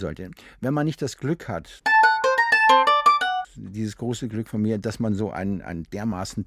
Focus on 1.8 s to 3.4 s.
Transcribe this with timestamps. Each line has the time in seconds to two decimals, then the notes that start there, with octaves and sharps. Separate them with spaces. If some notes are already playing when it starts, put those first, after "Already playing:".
1.86 A5
2.03 F#5
2.24 C5
2.38 A#5
2.52 A5
2.69 C4
2.87 D5
3.06 D6
3.21 F#5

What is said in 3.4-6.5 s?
dieses große Glück von mir, dass man so ein, ein dermaßen